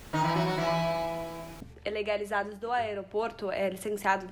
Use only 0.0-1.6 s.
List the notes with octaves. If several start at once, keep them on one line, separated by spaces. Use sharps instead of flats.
D#3 D#4
E3 E4
F#3 F#4
F#3 F#4
E3 E4